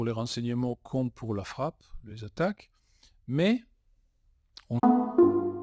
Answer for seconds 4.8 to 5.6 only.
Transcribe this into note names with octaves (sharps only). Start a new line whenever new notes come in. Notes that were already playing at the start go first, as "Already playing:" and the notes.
A3 B3
G2 F4